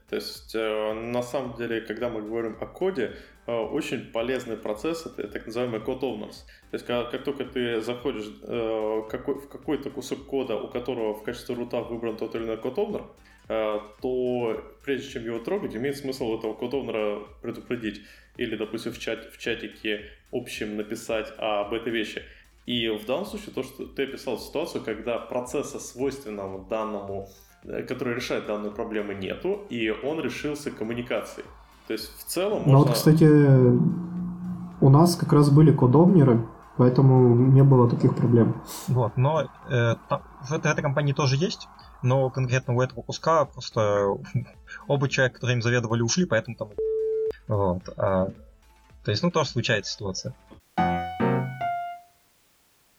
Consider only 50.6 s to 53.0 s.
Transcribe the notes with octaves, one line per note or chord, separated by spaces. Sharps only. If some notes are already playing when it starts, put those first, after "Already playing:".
F2 F#5
C3 F#3 A#3
F5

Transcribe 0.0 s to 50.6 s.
То есть, э, на самом деле, когда мы говорим о коде, э, очень полезный процесс это так называемый code owners. То есть, как, как только ты заходишь э, какой, в какой-то кусок кода, у которого в качестве рута выбран тот или иной code owner, э, то прежде чем его трогать, имеет смысл этого code owner предупредить. Или, допустим, в, чат, в чатике общем написать об этой вещи. И в данном случае то, что ты описал ситуацию, когда процесса свойственного данному который решает данную проблему, нету, и он решился коммуникацией. То есть в целом можно... Ну вот, кстати, у нас как раз были кодовнеры, поэтому не было таких проблем. Вот, но э, там, в этой, этой компании тоже есть, но конкретно у этого куска просто оба человека, которые им заведовали, ушли, поэтому там... Вот. А, то есть, ну, тоже случается ситуация.